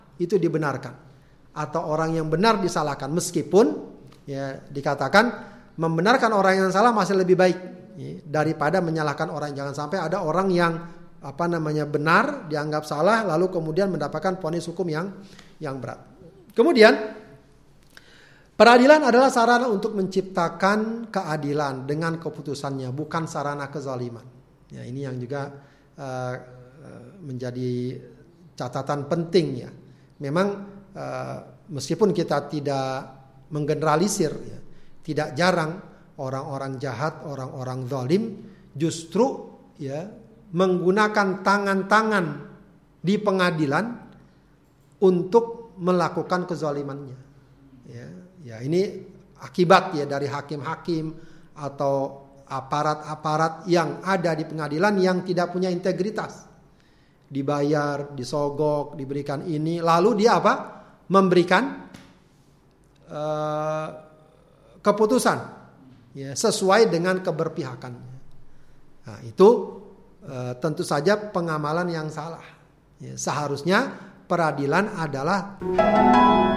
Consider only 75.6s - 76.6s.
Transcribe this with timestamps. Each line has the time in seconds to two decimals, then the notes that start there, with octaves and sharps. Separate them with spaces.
75.61 F#3
75.78 C#2 E5 G#5
75.95 B2 F#5 A5
76.13 C#2 G#5 B5
76.31 F#3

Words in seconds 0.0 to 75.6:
itu dibenarkan atau orang yang benar disalahkan meskipun ya dikatakan membenarkan orang yang salah masih lebih baik ya, daripada menyalahkan orang jangan sampai ada orang yang apa namanya benar, dianggap salah, lalu kemudian mendapatkan ponis hukum yang yang berat. Kemudian peradilan adalah sarana untuk menciptakan keadilan dengan keputusannya, bukan sarana kezaliman. Ya, ini yang juga uh, menjadi catatan penting ya. Memang uh, meskipun kita tidak menggeneralisir, ya, tidak jarang orang-orang jahat, orang-orang zalim justru ya menggunakan tangan-tangan di pengadilan untuk melakukan kezalimannya. Ya, ya ini akibat ya dari hakim-hakim atau aparat-aparat yang ada di pengadilan yang tidak punya integritas. Dibayar, disogok, diberikan ini, lalu dia apa? Memberikan uh, keputusan ya, sesuai dengan keberpihakannya. Nah, itu uh, tentu saja pengamalan yang salah. Ya, seharusnya peradilan adalah